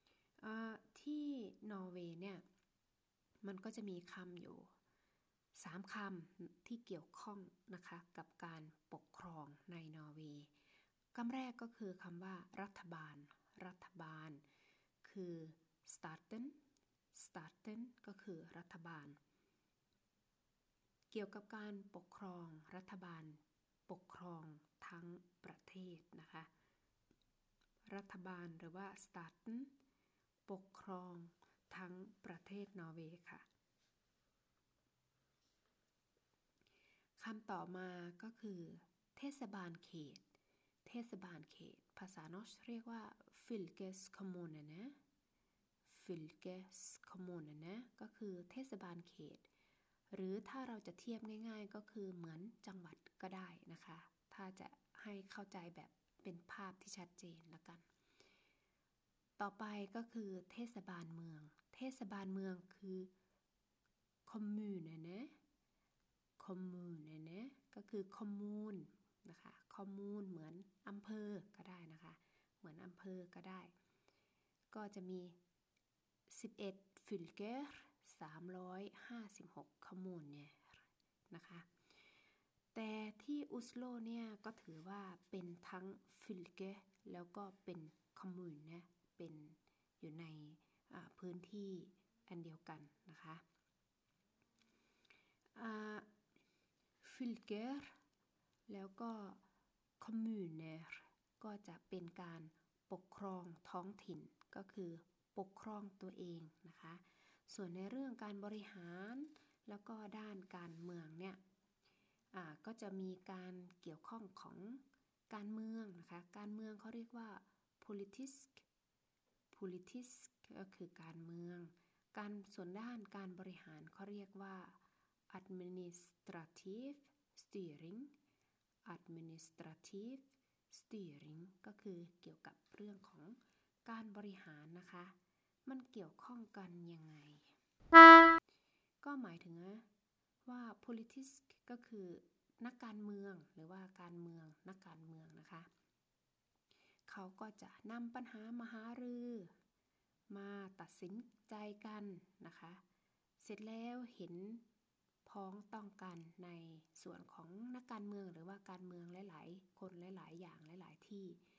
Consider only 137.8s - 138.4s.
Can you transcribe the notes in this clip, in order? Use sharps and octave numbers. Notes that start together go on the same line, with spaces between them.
E4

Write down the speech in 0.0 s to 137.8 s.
ที่นอร์เวย์เนี่ยมันก็จะมีคำอยู่ 3คำที่เกี่ยวข้อง นะคะกับการปกครองในนอร์เวย์คำแรกก็คือคำว่ารัฐบาลรัฐบาลคือ staten staten ก็คือรัฐบาล เกี่ยวกับการปกครองรัฐบาลปกครองทั้งประเทศนะคะรัฐบาลหรือว่าสตาร์ทปกครองทั้งประเทศนอร์เวย์ค่ะคำต่อมาก็คือเทศบาลเขตเทศบาลเขต ภาษานอชเรียกว่า fylkes kommune นะ fylkes kommune นะก็คือเทศบาลเขต หรือถ้าเราจะเทียบง่าย ๆ ก็คือเหมือนจังหวัดก็ได้นะคะถ้าจะให้เข้าใจแบบเป็นภาพที่ชัดเจนล้วกันต่อไปก็คือเทศบาลเมืองเทศบาลเมืองคือ kommune kommune ก็คือ kommune นะคะ kommune เหมือน อำเภอก็ได้นะคะเหมือนอำเภอก็ได้ก็จะมี 11 fylker 356 kommune เนี่ย นะคะแต่ที่ออสโลเนี่ยก็ถือว่าเป็นทั้ง fylke แล้วก็เป็น kommune เป็นอยู่ในพื้นที่อันเดียวกันนะคะ fylker แล้วก็ kommuner ก็จะเป็นการปกครองท้องถิ่นก็คือปกครองตัวเองนะคะส่วนในเรื่องการบริหารแล้วก็ด้านการเมืองเนี่ยก็จะมีการเกี่ยวข้องของการเมืองนะคะ การเมืองเขาเรียกว่า politisk politisk ก็คือการเมือง การส่วนด้านการบริหารเขาเรียกว่า administrative steering administrative steering ก็คือเกี่ยวกับเรื่องของ การบริหารนะคะมันเกี่ยวข้องกันยังไง